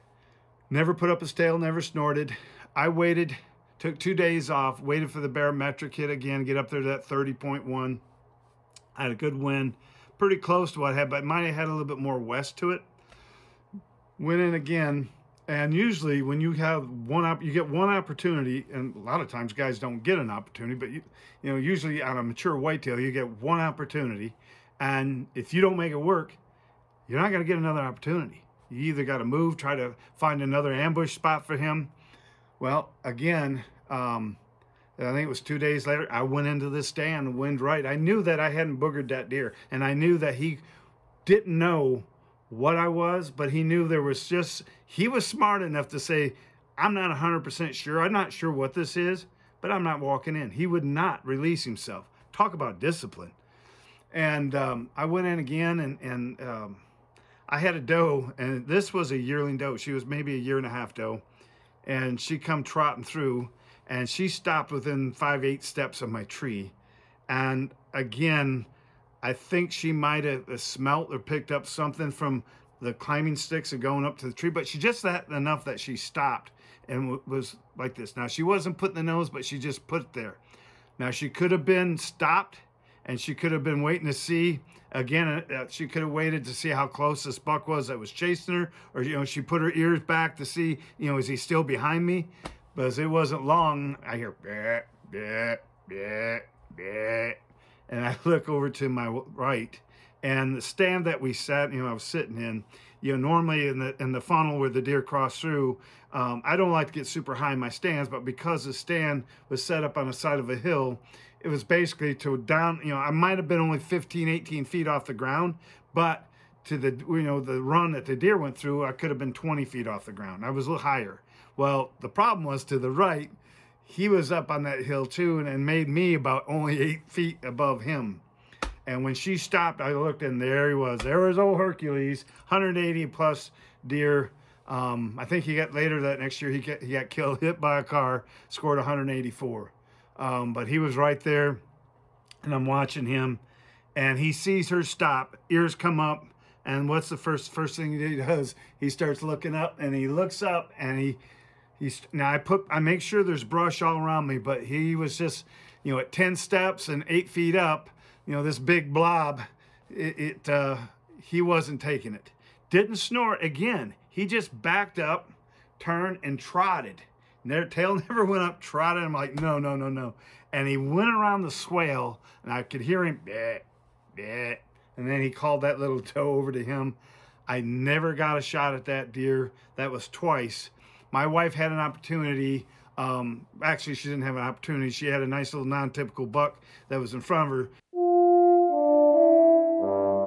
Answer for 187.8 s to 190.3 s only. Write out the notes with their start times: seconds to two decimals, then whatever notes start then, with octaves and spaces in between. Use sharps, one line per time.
187.96 F4
188.71 D4
189.13 E4
189.81 G2